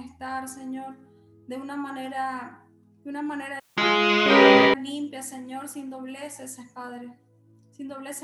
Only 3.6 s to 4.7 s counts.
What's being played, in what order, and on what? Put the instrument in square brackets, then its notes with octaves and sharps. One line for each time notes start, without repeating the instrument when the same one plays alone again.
[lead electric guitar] G#3 [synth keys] F4
[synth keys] C#4 D#5 G5 [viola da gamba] G4 A#4 B4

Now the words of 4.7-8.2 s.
limpia, Señor, sin dobleces, Padre, sin dobleces